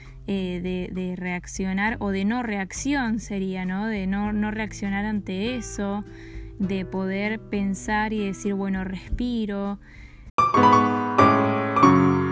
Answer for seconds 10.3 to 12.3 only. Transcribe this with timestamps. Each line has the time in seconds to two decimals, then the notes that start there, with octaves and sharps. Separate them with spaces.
10.38 D6
10.54 G#2 G#3 B3 C#6
10.63 B5
10.73 C#6
11.18 A2 G#3 C#4 D6
11.76 D6
11.83 F#2 C#3 F#3 C#6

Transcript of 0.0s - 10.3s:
eh, de, reaccionar o de no reacción sería, ¿no? De no, no reaccionar ante eso, de poder pensar y decir, bueno, respiro,